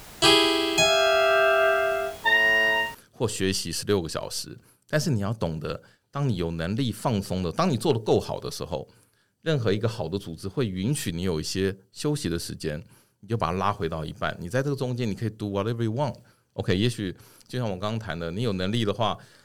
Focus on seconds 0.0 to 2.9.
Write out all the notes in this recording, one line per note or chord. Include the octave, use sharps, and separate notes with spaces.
E4 G4 G#4
G4 E5 F5 G#5
A2 A#5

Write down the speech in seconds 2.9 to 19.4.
或学习十六个小时。但是你要懂得，当你有能力放松的，当你做的够好的时候，任何一个好的组织会允许你有一些休息的时间，你就把它拉回到一半。你在这个中间，你可以 do whatever you want。OK，也许 就像我刚刚谈的，你有能力的话。